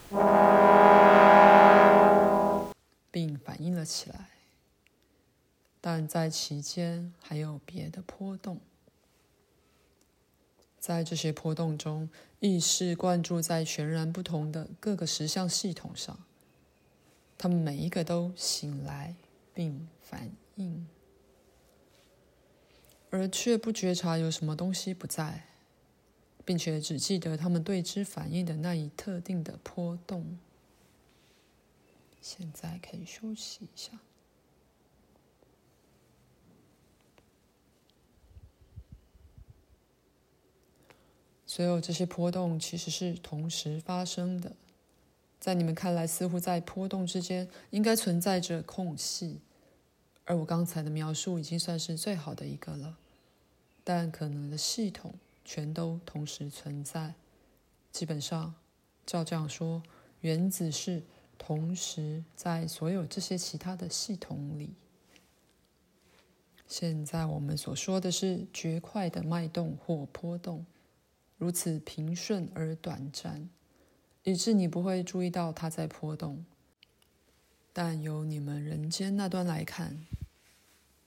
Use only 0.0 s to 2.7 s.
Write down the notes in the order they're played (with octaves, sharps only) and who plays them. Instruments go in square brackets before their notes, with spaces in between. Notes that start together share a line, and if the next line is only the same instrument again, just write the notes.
[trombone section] E2 G3 G#3